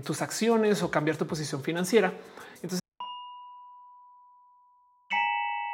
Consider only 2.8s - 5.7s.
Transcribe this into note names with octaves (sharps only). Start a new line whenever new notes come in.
B5
G#5 A#5 B6 C#7 E7 F#7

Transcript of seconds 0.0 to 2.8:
tus acciones o cambiar tu posición financiera. Entonces